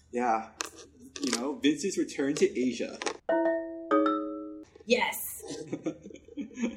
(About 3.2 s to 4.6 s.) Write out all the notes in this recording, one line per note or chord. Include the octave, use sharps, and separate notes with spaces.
E4 C5 E5
E5
D#4 G#4 C#5 D#6
E6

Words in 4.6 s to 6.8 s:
Yes.